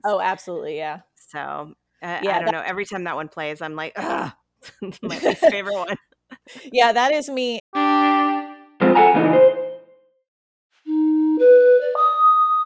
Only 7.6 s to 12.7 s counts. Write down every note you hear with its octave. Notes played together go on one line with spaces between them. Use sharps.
D4 G4
F3 G#3 C4 F4 C5
A4 F#5 G#5 A#5
C#2 A#2 E3 D#4
C5
D#4
B4
D5
D#6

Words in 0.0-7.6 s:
Oh, absolutely, yeah. So uh, yeah, I don't that- know. Every time that one plays, I'm like, ugh, my least favorite one. Yeah, that is me.